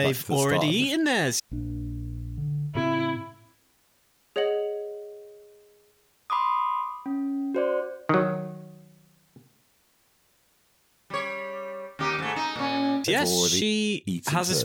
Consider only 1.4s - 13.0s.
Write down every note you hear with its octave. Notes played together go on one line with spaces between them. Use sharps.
A#1 D4
D3
A2 C#3 C4 E4
G#4 C#5 D#5 F#5 F#7
B5 C6 D6 D#6
C#4
F#4 C5 D5
D#3 F#3
G3 C#5
D#2 D#4 G4
G#2 A3
D#4
A#2 C#4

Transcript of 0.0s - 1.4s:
They've the already eaten theirs.